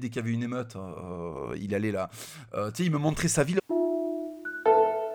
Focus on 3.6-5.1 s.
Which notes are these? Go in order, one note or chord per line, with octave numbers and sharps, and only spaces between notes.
D#4 F4 E5
F#6
A4 B4 E5 A5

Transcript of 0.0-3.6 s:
Dès qu'il y avait une émeute, il allait là. tu sais, il me montrait sa ville.